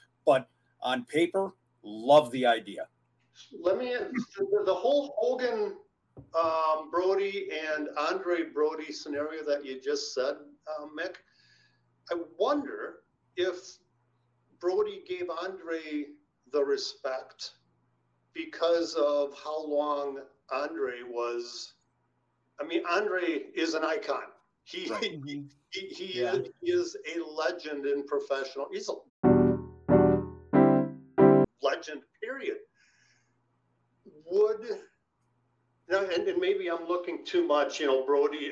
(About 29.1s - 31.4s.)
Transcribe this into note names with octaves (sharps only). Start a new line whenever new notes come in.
E2 B2 G3 D4 F#4
E2 B2 G3 D4 F#4
D3 G3 C4 E4 G4
D3 G3 C4 E4 G4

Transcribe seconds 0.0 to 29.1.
But on paper, love the idea. Let me the, whole Hogan, um, Brody, and Andre Brody scenario that you just said, uh, Mick. I wonder if Brody gave Andre the respect because of how long Andre was. I mean, Andre is an icon. He right. he, he, he, yeah. is, he, is, a legend in professional. He's a